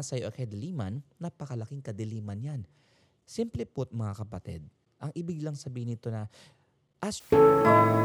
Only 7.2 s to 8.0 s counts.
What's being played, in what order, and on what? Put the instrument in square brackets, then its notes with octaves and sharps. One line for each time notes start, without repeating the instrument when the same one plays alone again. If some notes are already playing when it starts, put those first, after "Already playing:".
[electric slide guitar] C#3 E3 C#4 [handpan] A4
[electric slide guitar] A2 D#3 [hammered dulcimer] E4 C#5 D#5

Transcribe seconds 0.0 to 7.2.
nasa iyo ay kadiliman, napakalaking kadiliman yan. Simply put, mga kapatid, ang ibig lang sabihin nito na, ask